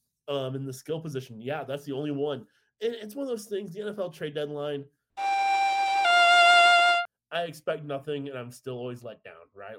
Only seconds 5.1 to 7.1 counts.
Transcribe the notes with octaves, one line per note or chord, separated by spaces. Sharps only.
G5
F5